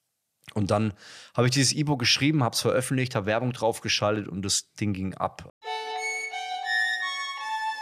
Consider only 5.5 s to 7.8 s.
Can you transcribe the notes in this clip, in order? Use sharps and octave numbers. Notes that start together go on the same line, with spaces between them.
A4 F#5
C#7
F#5 G5
A6 A#6
C#6
A5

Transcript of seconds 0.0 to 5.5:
Und dann habe ich dieses E-Book geschrieben, habe es veröffentlicht, habe Werbung draufgeschaltet und das Ding ging ab.